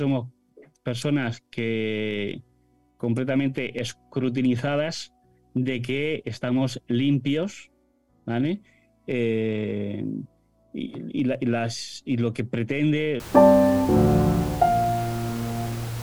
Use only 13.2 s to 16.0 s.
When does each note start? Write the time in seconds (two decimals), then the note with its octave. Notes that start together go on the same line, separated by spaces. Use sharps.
13.34 G2 C4 D5 A5
13.88 A1 D2 D3 F3
14.61 A#2 F5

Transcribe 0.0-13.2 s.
somos personas que completamente escrutinizadas de que estamos limpios, ¿vale? Eh, y, las, y lo que pretende